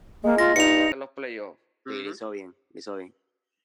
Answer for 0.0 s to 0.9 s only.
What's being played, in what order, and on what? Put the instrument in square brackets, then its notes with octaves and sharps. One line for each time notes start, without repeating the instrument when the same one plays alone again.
[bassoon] G#3 [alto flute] A#3
[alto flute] F4 [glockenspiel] A#6
[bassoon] G2 [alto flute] D#4 [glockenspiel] C#7 F7